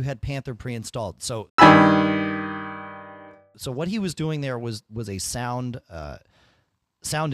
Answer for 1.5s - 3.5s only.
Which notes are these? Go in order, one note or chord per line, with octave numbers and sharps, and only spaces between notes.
G2 D#3 G#5 B5 E6